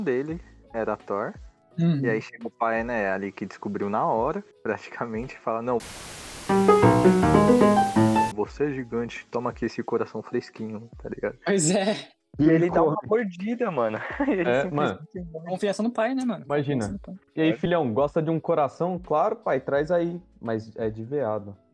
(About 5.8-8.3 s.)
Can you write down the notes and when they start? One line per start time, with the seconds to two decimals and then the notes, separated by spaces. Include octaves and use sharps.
6.49 G3
6.68 G#4
6.82 B1
7.04 F#3
7.22 D#2
7.34 G#3
7.48 B3
7.61 G#3
7.76 G5
7.96 A2
8.16 A5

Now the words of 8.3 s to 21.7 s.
você é gigante, toma aqui esse coração fresquinho, tá ligado? Pois é, E ele dá uma mordida, mano. E ele É, morre. confiança no pai, né, mano? Imagina. E aí, filhão, gosta de um coração? Claro, pai, traz aí. Mas é de veado.